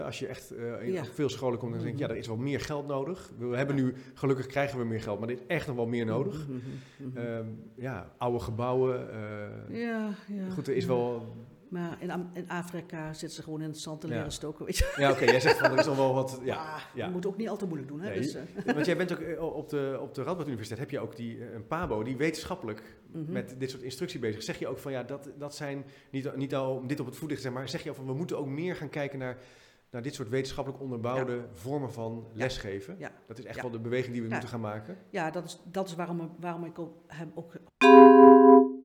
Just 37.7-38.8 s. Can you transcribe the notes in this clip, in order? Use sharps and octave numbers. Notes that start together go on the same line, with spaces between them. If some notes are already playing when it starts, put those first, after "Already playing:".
C4 G4 G#4 F5 B5